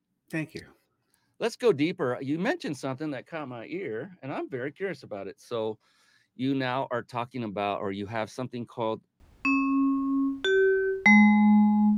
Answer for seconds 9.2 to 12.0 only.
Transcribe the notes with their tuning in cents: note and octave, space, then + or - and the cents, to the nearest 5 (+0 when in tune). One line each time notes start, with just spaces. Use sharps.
C#4 -30
G4 -35
G#3 +20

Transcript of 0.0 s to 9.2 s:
Thank you. Let's go deeper. You mentioned something that caught my ear, and I'm very curious about it. So, you now are talking about, or you have something called